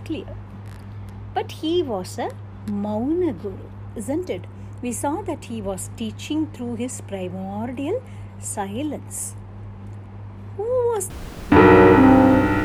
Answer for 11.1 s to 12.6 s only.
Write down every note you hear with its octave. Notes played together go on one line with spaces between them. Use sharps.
B1 G2 F#3 A#4
C4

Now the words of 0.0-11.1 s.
clear. But he was a Mauna Guru, isn't it? We saw that he was teaching through his primordial silence. Who was